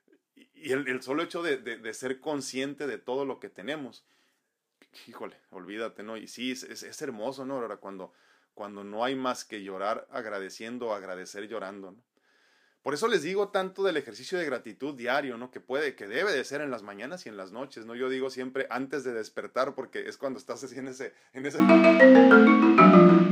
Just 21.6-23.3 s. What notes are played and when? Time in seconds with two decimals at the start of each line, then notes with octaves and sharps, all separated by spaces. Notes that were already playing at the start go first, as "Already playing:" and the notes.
Already playing: G3 B3 D#4
21.69 E4 E5
21.84 E4 E5
22.00 C4 C5
22.15 A#3 A#4
22.31 A3 A4
22.47 D#4
22.62 E4
22.78 E3 F#3 G3 A#3 D4 F#4
22.93 F3 F4
23.09 E4